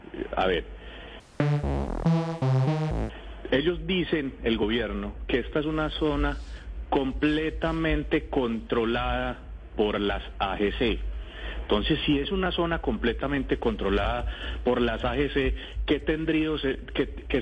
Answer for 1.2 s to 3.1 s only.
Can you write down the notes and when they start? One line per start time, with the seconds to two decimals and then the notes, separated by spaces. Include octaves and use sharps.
1.40 D3
1.63 C#2
1.88 E1
2.05 E3
2.42 C3
2.67 D#3
2.91 A1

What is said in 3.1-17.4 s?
ellos dicen, el gobierno, que esta es una zona completamente controlada por las AGC. Entonces, si es una zona completamente controlada por las AGC, ¿qué, tendría, qué,